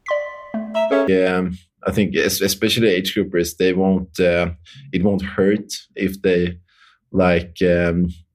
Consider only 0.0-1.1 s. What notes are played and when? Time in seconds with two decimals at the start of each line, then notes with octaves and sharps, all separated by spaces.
0.06 D5 C6 B6
0.54 A3
0.75 E5 A#5
0.91 C#4 G#4 A4 E5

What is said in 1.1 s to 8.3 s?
Um, I think especially age groupers, they won't. Uh, it won't hurt if they like um,